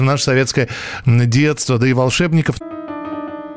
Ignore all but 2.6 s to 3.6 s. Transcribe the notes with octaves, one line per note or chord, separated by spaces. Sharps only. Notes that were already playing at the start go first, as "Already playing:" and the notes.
Already playing: D#4 E4
D#4
D4
D#4
D4
D4